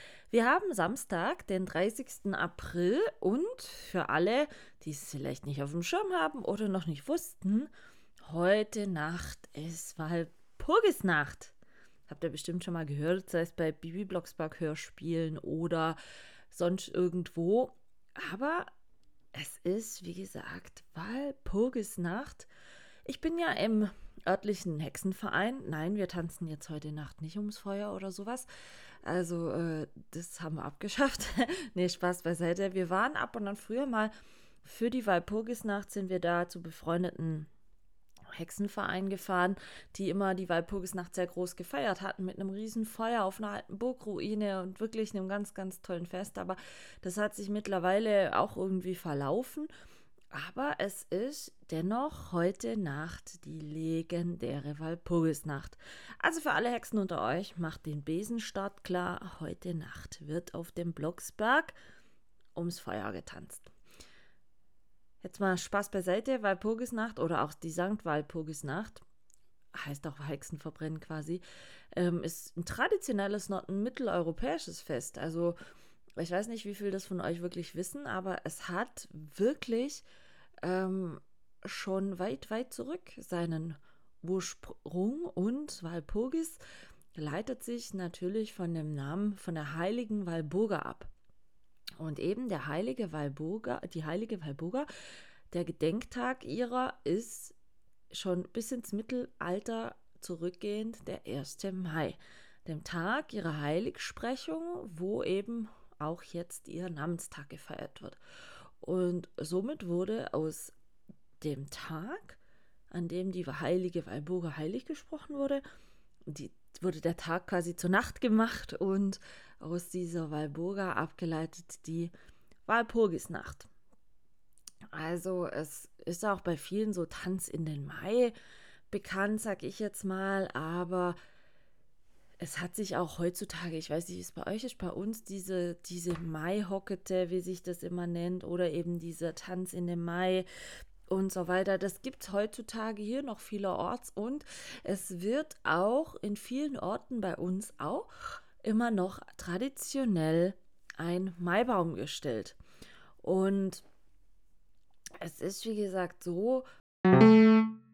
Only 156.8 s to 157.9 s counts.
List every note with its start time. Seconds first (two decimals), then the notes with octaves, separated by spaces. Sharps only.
157.05 F#3
157.13 C3
157.21 A3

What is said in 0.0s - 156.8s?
Wir haben Samstag, den 30. April und für alle, die es vielleicht nicht auf dem Schirm haben oder noch nicht wussten, heute Nacht ist Walpurgisnacht. Habt ihr bestimmt schon mal gehört, sei es bei Bibi Blocksberg Hörspielen oder sonst irgendwo. Aber es ist, wie gesagt, Walpurgisnacht. Ich bin ja im örtlichen Hexenverein. Nein, wir tanzen jetzt heute Nacht nicht ums Feuer oder sowas. Also, äh, das haben wir abgeschafft. nee, Spaß beiseite. Wir waren ab und an früher mal für die Walpurgisnacht sind wir da zu befreundeten Hexenverein gefahren, die immer die Walpurgisnacht sehr groß gefeiert hatten, mit einem riesen Feuer auf einer alten Burgruine und wirklich einem ganz, ganz tollen Fest. Aber das hat sich mittlerweile auch irgendwie verlaufen. Aber es ist dennoch heute Nacht die legendäre Walpurgisnacht. Also für alle Hexen unter euch, macht den Besenstart klar. Heute Nacht wird auf dem Blocksberg ums Feuer getanzt. Jetzt mal Spaß beiseite, Walpurgisnacht oder auch die Sankt Walpurgisnacht, heißt auch Hexenverbrennen quasi, ähm, ist ein traditionelles, mitteleuropäisches Fest. Also ich weiß nicht, wie viel das von euch wirklich wissen, aber es hat wirklich ähm, schon weit, weit zurück seinen Ursprung und Walpurgis leitet sich natürlich von dem Namen von der heiligen Walburga ab. Und eben der heilige Walburga, die heilige Walburga, der Gedenktag ihrer ist schon bis ins Mittelalter zurückgehend der 1. Mai, dem Tag ihrer Heiligsprechung, wo eben auch jetzt ihr Namenstag gefeiert wird. Und somit wurde aus dem Tag, an dem die heilige Walburga heilig gesprochen wurde, die, wurde der Tag quasi zur Nacht gemacht und aus dieser Walburga abgeleitet die Walpurgisnacht. Also es ist auch bei vielen so Tanz in den Mai bekannt, sag ich jetzt mal, aber es hat sich auch heutzutage, ich weiß nicht, wie es bei euch ist, bei uns diese, diese Mai-Hockete, wie sich das immer nennt, oder eben dieser Tanz in dem Mai und so weiter. Das gibt es heutzutage hier noch vielerorts und es wird auch in vielen Orten bei uns auch immer noch traditionell ein Maibaum gestellt. Und es ist, wie gesagt, so